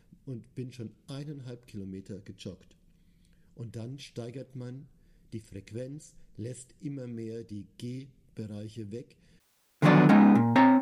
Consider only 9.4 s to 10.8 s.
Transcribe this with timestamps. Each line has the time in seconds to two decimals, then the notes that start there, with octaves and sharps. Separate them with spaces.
9.82 D3 D#3 F3 F#3 B3 D5
10.09 G#3 B3 C#4 D#4
10.35 A#2
10.56 C4 C#5 A#5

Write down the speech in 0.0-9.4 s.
und bin schon eineinhalb Kilometer gejoggt. Und dann steigert man die Frequenz, lässt immer mehr die G-Bereiche weg